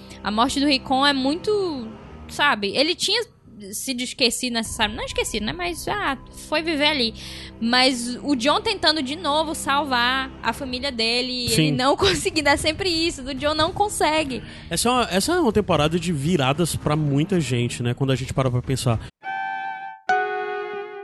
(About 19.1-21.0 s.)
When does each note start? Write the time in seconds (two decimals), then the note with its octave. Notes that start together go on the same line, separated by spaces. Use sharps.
19.24 G5 A5
20.09 F#4 G#4 F#5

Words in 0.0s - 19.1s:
a morte do Ricon é muito. Sabe? Ele tinha sido esquecido necessário. Não esquecido, né? Mas ah, foi viver ali. Mas o John tentando de novo salvar a família dele. Sim. Ele não conseguindo. É sempre isso. O John não consegue. Essa é uma, essa é uma temporada de viradas para muita gente, né? Quando a gente para pra pensar.